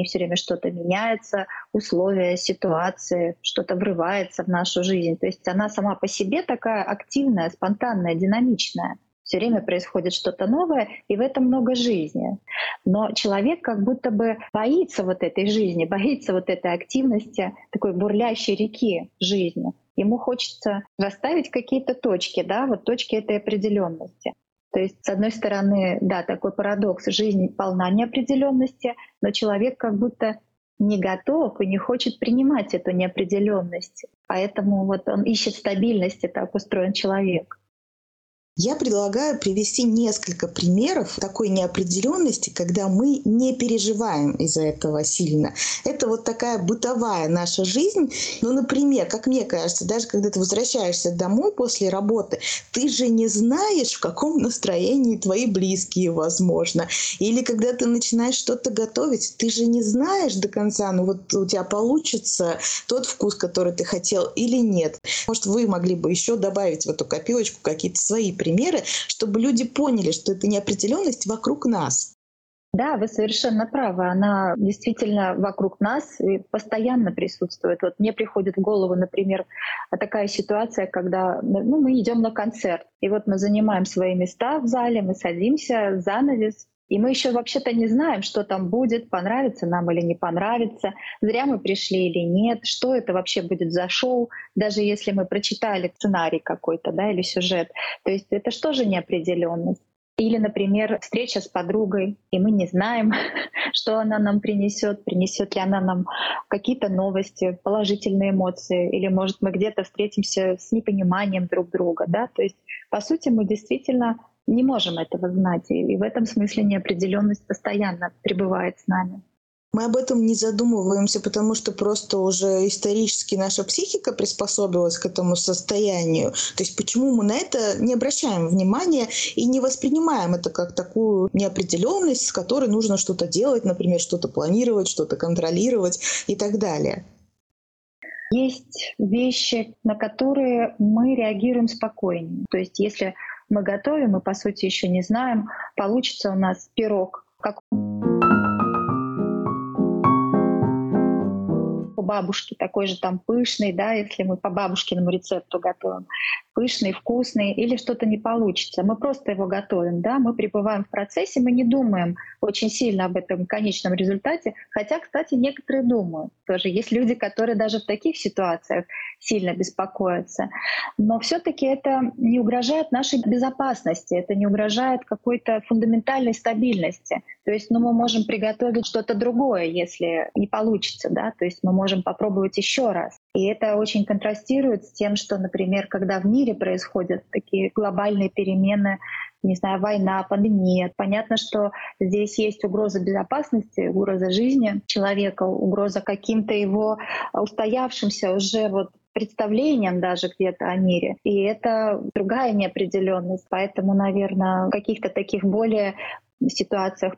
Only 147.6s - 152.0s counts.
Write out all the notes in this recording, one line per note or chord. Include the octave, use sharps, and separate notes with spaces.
G#2
F3 A#3
E6
G#2 F6
E6
F3 A#3 D#6
D#6
C3 D6
F3 G#3 C4
C3 C#6
F3 G#3 C4
C3 C#6
F3 G#3 C4
C3
F3 G#3 C4
G2
E3 G3 A#3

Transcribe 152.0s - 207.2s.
у бабушки, такой же там пышный, да, если мы по бабушкиному рецепту готовим, пышный, вкусный, или что-то не получится. Мы просто его готовим, да, мы пребываем в процессе, мы не думаем очень сильно об этом конечном результате, хотя, кстати, некоторые думают. Тоже есть люди, которые даже в таких ситуациях сильно беспокоятся. Но все таки это не угрожает нашей безопасности, это не угрожает какой-то фундаментальной стабильности. То есть ну, мы можем приготовить что-то другое, если не получится, да, то есть мы можем попробовать еще раз. И это очень контрастирует с тем, что, например, когда в мире происходят такие глобальные перемены, не знаю, война, пандемия. Понятно, что здесь есть угроза безопасности, угроза жизни человека, угроза каким-то его устоявшимся уже вот представлением даже где-то о мире. И это другая неопределенность. Поэтому, наверное, в каких-то таких более ситуациях